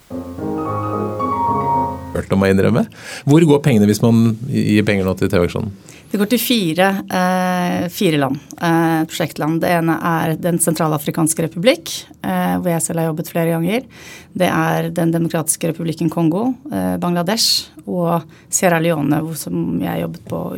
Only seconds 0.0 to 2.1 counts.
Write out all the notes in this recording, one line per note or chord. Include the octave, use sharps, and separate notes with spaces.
F2
D#3 G#3
D#6
G#2 C#6
D#6
F3 G#3
F2 C#6
A#5
C#3 G#3 C#6
A#5
F2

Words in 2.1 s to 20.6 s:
hørt om, å innrømme. Hvor går pengene hvis man gir penger nå til TV-aksjonen? Det går til fire, eh, fire land, eh, prosjektland. Det ene er Den sentralafrikanske republikk, eh, hvor jeg selv har jobbet flere ganger. Det er Den demokratiske republikken Kongo, eh, Bangladesh og Sierra Leone, som jeg jobbet på